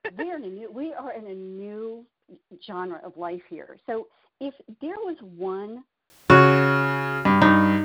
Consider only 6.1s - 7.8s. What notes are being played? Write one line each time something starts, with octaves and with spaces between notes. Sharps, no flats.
C#3 F#4 C#5
G2
G2 D#4